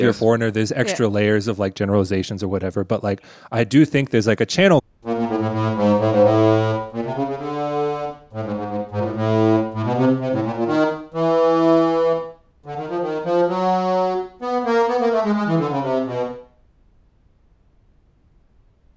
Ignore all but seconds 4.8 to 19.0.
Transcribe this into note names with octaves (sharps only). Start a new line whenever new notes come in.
A#2
A#2
A2
A2
A2
G#2
A2
G#2
A2
A#2
C3
C#3
C#3
D3
A2
G#2
G#2
G#2
G#2
A#2
A2
A2
A2
B2
C3
C3
A2
A#2
A#2
D#3
E3
D3
D#3
F3
D#3
F3
F#3
B3
A#3
B3
A#3
A3
G#3
G#3
E3
D3
C#3
C3
B2